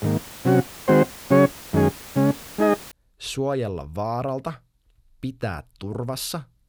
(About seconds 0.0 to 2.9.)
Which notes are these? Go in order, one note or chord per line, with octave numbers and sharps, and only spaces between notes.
G#2 D#3 A#3
C3 F#3 C#4 F#4
D#3 G#3 C4 F#4 C5
C#3 F#3 C#4 G#4 C#5
F#2 D#3 G#3 C#4 G#4
C#3 G#3 C#4
G#3 D#4 G#4 D#5